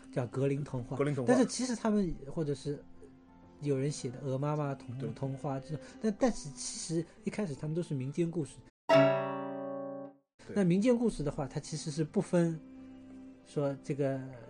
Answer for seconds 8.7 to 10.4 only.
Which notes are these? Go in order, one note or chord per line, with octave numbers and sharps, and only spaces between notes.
C#3 G3 C#5 E5 A#5